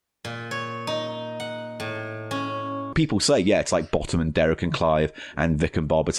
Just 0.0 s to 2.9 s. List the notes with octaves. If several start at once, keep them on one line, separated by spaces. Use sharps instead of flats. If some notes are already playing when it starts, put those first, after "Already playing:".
A#2
C#5
D#4
F#5
A2
C#4